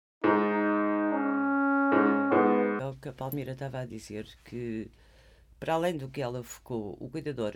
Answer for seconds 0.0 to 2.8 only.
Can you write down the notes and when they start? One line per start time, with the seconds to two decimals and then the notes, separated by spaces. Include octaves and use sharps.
0.24 G#2 D#4
0.53 D#4
1.13 C#4
1.92 G#2
2.31 G#2 B3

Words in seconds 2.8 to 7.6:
ao que a Palmeira estava a dizer, que para além do que ela focou, o cuidador